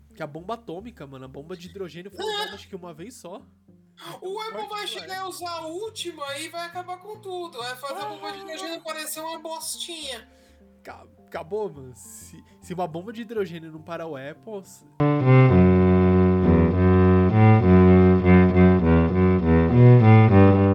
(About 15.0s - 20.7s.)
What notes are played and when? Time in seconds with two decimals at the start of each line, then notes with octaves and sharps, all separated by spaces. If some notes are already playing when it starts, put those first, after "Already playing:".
Already playing: D3
15.24 C3
15.55 F#2
16.44 E2
16.75 F#2
17.33 A2
17.64 F#2
18.24 F#2
18.54 F#2
18.84 E2
19.13 F#2
19.44 E2
19.73 B2
20.04 A2
20.32 G2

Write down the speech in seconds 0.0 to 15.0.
Que a bomba atômica, mano. A bomba de hidrogênio foi usada acho que uma vez só. O Weapon vai chegar e usar a última e vai acabar com tudo. Vai fazer ah. a bomba de hidrogênio parecer uma bostinha acabou, mano. Se, se uma bomba de hidrogênio não parar o Apple,